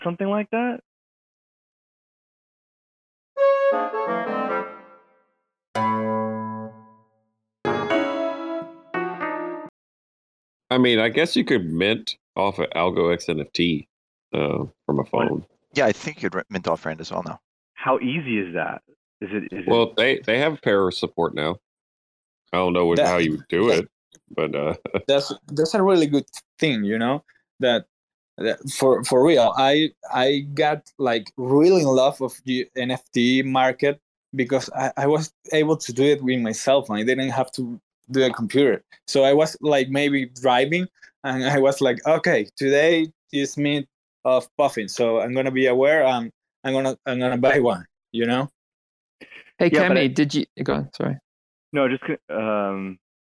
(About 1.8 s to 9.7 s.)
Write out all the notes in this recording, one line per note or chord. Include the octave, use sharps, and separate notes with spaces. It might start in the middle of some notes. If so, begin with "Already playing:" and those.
C#5
G#2 A#3 D4 G#4
A4 C#5
E3 F#3 A#3
D3 E3 G#3 A3 C4
F2 F3 G3
A2
G1 A#2 A#3 G#4
C#4 D#4 E4 C#5 F#5
F3 F#4
D4 D#4